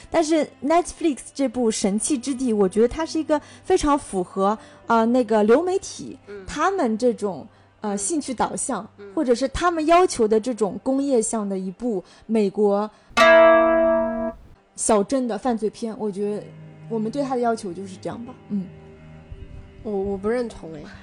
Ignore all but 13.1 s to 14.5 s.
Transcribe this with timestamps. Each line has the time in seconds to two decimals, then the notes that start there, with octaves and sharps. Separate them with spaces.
13.17 A#3 E4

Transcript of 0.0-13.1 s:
但是 Netflix 这部《神器之地》，我觉得它是一个非常符合啊、那个流媒体他们这种。呃，兴趣导向，或者是他们要求的这种工业向的一部美国